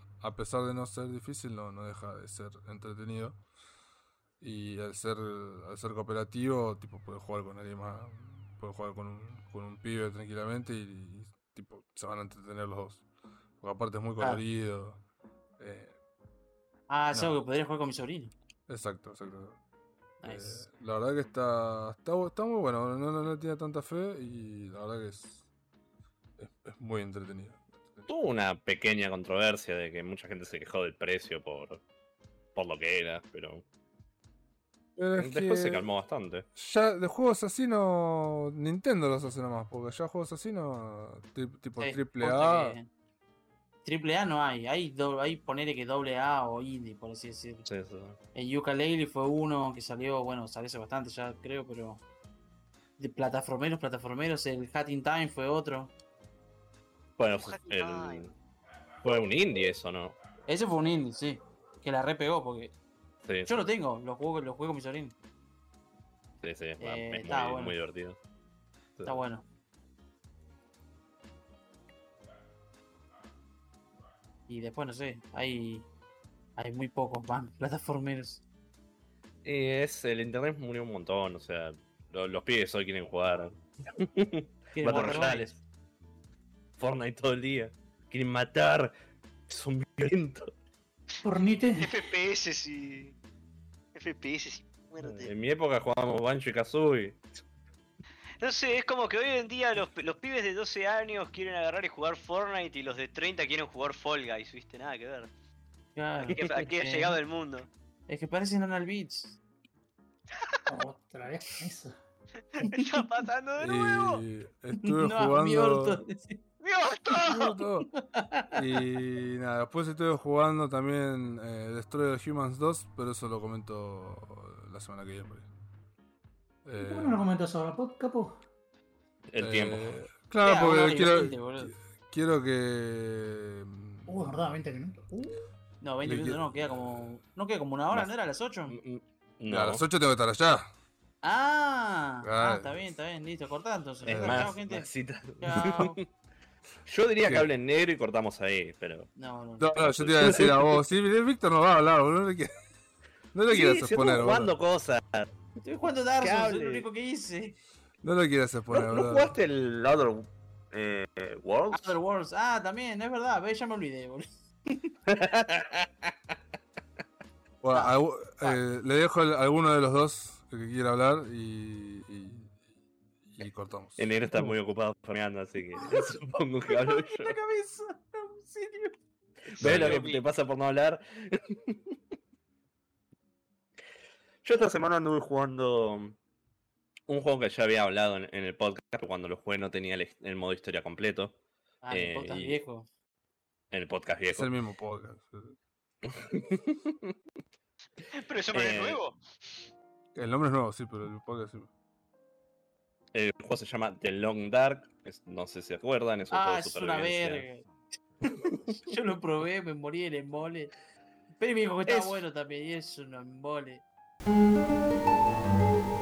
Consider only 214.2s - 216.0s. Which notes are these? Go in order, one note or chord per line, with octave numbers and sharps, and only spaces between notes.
G#3
D4
D4
A#4
A5
A2
G2
G#4
A#4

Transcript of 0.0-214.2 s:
a pesar de no ser difícil, no, no deja de ser entretenido. Y al ser, al ser cooperativo, tipo, puedes jugar con alguien más. Puedes jugar con un, con un pibe tranquilamente y, y, tipo, se van a entretener los dos. Porque aparte es muy Ah. colorido. eh, Ah, es No. algo que podría jugar con mi sobrino. exacto, exacto. Nice. Eh, la verdad que está, está, muy bueno. No, no, no tiene tanta fe y la verdad que es, es, es muy entretenido. Tuvo una pequeña controversia de que mucha gente se quejó del precio por, por lo que era, pero Pero es después se calmó bastante. Ya de juegos así no. Nintendo los hace nomás, porque ya juegos así no. tri- tipo Sí, triple posta A. que- Triple A no hay, hay, do- hay ponele que doble A o indie, por así decirlo. Sí, sí. El Yooka-Laylee fue uno que salió, bueno, salió hace bastante ya creo, pero... De plataformeros, plataformeros, el Hat in Time fue otro. Bueno, el- fue un indie eso, ¿no? Ese fue un indie, sí. Que la repegó porque... Sí, Yo lo tengo, lo juego, lo juego con mi sobrino. sí, sí. Eh, es está muy, bueno. muy divertido. Sí. Está bueno. Y después no sé, hay... Hay muy pocos más plataformeros. Y es, el internet murió un montón, o sea, lo- los pibes hoy quieren jugar Battle Royales. Fortnite todo el día. Quieren matar. Son violentos. Fornite. FPS y. FPS y muerte. En mi época jugábamos Banjo y Kazooie. No sé, es como que hoy en día los, los pibes de 12 años quieren agarrar y jugar Fortnite y los de 30 quieren jugar Fall Guys, ¿viste? Nada que ver. Claro. Aquí, aquí ha llegado el mundo. Es que parecen Anal Beats. Otra vez eso. ¿Qué está pasando de nuevo? Y estuve No, mi orto. jugando. Y nada, después estuve jugando también eh, Destroy the Humans 2, pero eso lo comento la semana que viene. Eh, ¿Por qué no lo comentas ahora, po- capo? El eh, tiempo. Claro, una hora porque quiero, quiero que. Uh, es verdad, 20 minutos. Uh, No, 20 Le minutos no, queda como. No queda como una hora. ¿no era a las 8? Mm, mm, A No. las 8 tengo que estar allá. Ah, Ah, ah, está bien, está bien, listo, cortá entonces. Es Chao, gente. Chao. Yo diría que hablen negro y cortamos ahí, pero. No, no. No, no, yo te iba a decir a vos. Sí, Víctor no va a hablar, boludo. No le, quiero- no le Sí, quieras exponer, jugando boludo. cosas. Estoy jugando Dark Souls, es lo único que hice. No le quieras exponer, ¿No, no jugaste el Other eh, Worlds? Other Worlds, ah, también, es verdad, ve, ya me olvidé, boludo. Bueno, Ah, algu- eh, le dejo a alguno de los dos que quiera hablar y, y, y cortamos. El negro está muy ocupado farmeando, así que supongo que hablo yo. La cabeza, auxilio. ¿Ves lo que te pasa por no hablar? Yo esta semana anduve jugando un juego que ya había hablado en, en el podcast, pero cuando lo jugué no tenía el, el modo historia completo. Ah, Eh, el podcast y- viejo. En el podcast Es viejo. el mismo podcast. Pero eso no es Eh, nuevo. El nombre es nuevo, sí, pero el podcast sí. El juego se llama The Long Dark. es- no sé si se acuerdan, es un Ah, juego de es una verga. Yo lo probé, me morí del embole. Pero me dijo que estaba Es- bueno también, y es un embole.